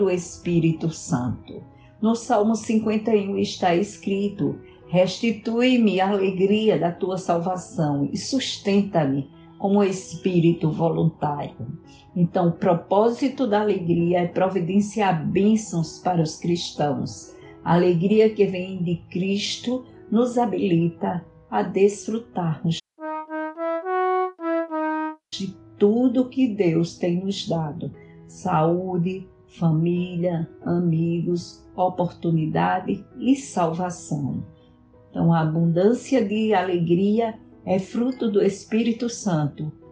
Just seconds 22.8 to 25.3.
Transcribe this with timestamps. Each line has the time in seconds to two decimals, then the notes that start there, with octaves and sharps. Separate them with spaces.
22.99 D#4
23.28 D#4
23.56 E4
23.84 F#4
24.40 E4
24.69 D#4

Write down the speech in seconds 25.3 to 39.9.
de tudo que Deus tem nos dado: saúde, família, amigos, oportunidade e salvação. Então, a abundância de alegria é fruto do Espírito Santo